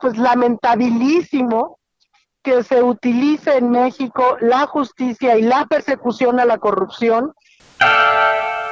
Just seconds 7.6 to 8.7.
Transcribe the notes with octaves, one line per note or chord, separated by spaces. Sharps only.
A4 D5 E5 F5 G5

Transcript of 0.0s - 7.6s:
pues lamentabilísimo que se utilice en México la justicia y la persecución a la corrupción